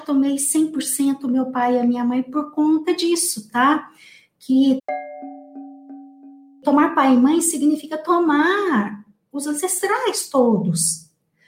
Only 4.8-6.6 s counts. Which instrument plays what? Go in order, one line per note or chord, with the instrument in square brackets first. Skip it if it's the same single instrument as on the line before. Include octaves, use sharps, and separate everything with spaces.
[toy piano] C#4 D5 F#5
C#4
C#4
C#4
C#4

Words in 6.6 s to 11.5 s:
tomar pai e mãe significa tomar os ancestrais todos.